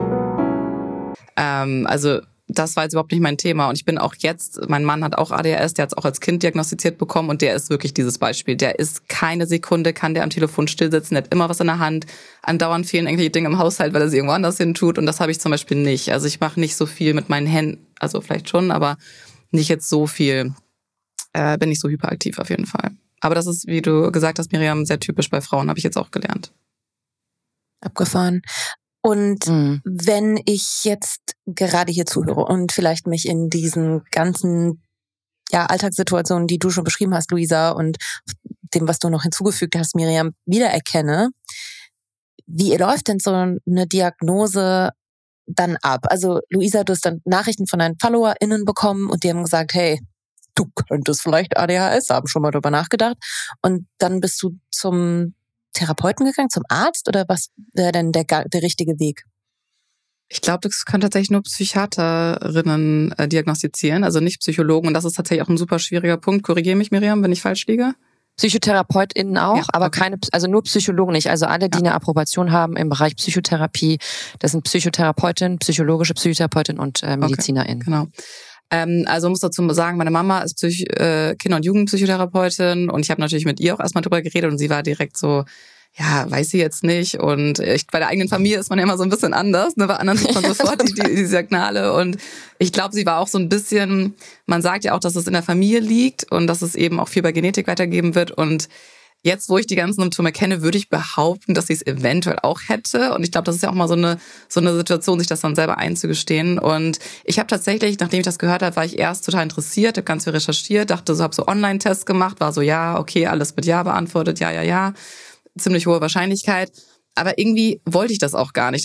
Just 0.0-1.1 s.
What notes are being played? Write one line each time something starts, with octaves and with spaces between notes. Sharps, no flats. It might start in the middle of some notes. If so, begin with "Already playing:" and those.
Already playing: C#2 B2 F#3 A#3
B3
C#4 E4